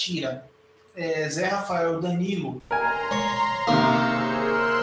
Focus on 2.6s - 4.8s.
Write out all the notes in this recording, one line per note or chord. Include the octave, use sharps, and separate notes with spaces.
A#4 G#5 A#5 C6
C#5
C3 D#3 A#3 F5 E6 G6 C#7
G#4 C5 C#5
A#4 C6 E6 F#6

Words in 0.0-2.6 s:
tira é, Zé Rafael Danilo